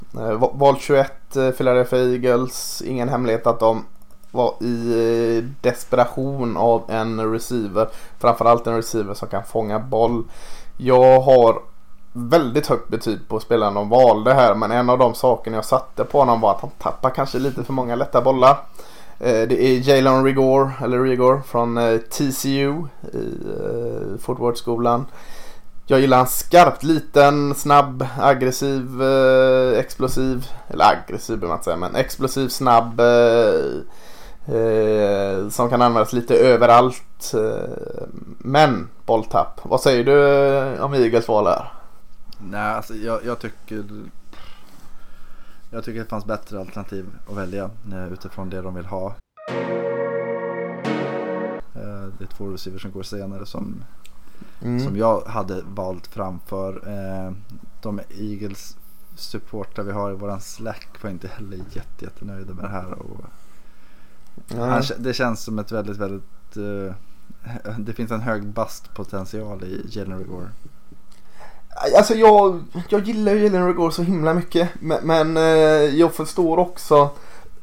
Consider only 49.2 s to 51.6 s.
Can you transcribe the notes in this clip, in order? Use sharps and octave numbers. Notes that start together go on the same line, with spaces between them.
D#5
C3 F3 A#3 A#4 C#5
C5
C#3 F#3 A3 D#4 F#4 A#4 C#5